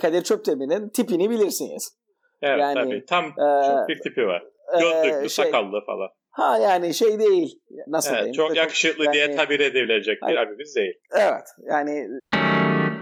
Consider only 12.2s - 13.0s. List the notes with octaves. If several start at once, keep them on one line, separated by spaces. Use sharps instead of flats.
D#3 F#3 G3 A3 C#4